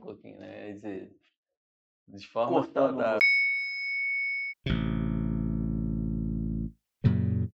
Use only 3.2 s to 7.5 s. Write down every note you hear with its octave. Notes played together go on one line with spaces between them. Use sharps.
C#7
A1 C3
F#2 A#2 C#3 F#3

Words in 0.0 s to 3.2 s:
pouquinho, né? Dizer, de forma Cortando saudável.